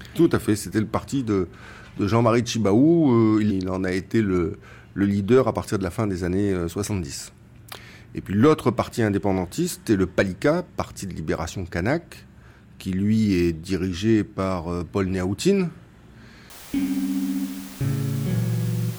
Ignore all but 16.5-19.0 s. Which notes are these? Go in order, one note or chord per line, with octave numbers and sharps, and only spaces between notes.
G3 C4 C#4
A2 C#3
A#2 E3 F#3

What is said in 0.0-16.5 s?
Tout à fait, c'était le parti de, de Jean-Marie Chibaou. Euh, il en a été le, le, leader à partir de la fin des années 70. Euh, Et puis l'autre parti indépendantiste est le PALICA, Parti de Libération Kanak, qui lui est dirigé par Paul Néaoutine.